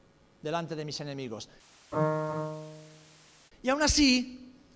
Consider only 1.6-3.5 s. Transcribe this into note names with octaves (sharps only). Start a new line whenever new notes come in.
D#3